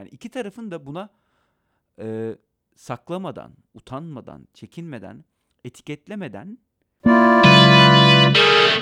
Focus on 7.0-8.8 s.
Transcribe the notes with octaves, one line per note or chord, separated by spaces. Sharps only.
A#3 E4 F4 D5
C#3 F#3 G#3 B4
G3 A3 G#4 A#4